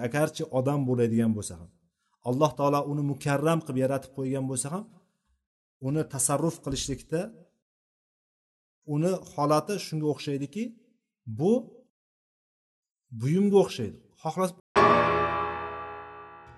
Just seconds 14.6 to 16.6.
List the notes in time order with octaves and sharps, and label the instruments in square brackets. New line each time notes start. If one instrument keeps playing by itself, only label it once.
[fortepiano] A#1 E2 G#3 D5 C#6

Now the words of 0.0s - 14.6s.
Agarchi odam bo'ladigan bo'lsa ham alloh taolo uni mukarram qilib yaratib qo'ygan bo'lsa ham uni tasarruf qilishlikda uni holati shunga o'xshaydiki bu buyumga o'xshaydi. Xohlab